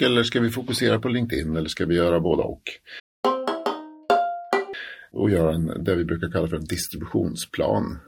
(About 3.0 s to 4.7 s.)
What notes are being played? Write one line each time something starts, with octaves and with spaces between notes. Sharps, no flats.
C4
E4
D#4
F5
G4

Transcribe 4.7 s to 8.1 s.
Och göra en, det vi brukar kalla för en distributionsplan.